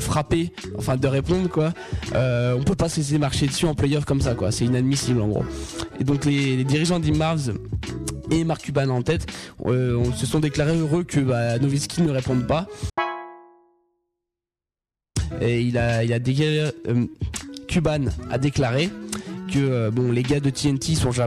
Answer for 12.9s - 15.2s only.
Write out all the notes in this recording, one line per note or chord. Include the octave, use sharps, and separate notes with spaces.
F4 E5 G#5 B5 C#6